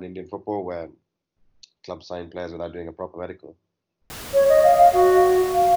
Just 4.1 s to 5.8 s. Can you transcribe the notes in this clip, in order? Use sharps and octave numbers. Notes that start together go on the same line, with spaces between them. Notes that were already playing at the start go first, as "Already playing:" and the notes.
C#5
D#5
F5
F5
F#4
F5